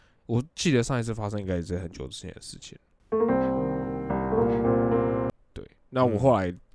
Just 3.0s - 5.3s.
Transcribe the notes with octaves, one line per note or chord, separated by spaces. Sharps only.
A3
A#3
C2 C4
D#3
D#3
C2
A3
A#2 A#3
A#2 C4
A#3 C4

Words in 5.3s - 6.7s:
对，那我嗯后来、